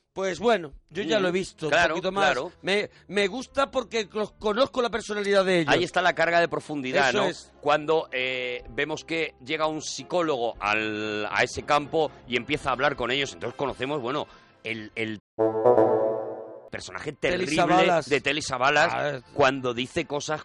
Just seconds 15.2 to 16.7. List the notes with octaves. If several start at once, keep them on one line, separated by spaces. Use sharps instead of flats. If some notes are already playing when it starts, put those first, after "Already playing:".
A2
B2
A2